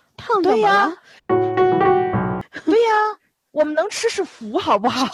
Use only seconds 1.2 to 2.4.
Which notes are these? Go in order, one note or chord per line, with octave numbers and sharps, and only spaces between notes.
A2 F#4
F#4
E3
G4
F#4
B1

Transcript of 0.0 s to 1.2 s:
胖对呀，